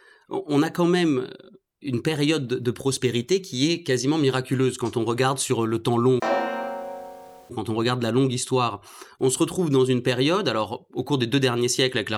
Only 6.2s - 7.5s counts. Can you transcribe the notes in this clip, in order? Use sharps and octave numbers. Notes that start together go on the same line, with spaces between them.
F#3 G3 A#3 C4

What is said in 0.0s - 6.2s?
on a quand même une période de prospérité qui est quasiment miraculeuse quand on regarde sur le temps long,